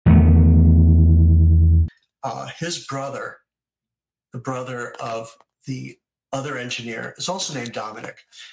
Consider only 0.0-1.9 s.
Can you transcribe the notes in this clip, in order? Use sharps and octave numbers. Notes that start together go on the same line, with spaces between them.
E2 D#3 A3